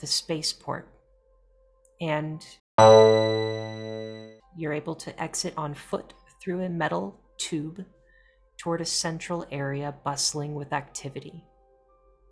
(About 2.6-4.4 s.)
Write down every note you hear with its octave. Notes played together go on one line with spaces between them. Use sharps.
A2 B6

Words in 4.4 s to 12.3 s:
you're able to exit on foot through a metal tube toward a central area bustling with activity.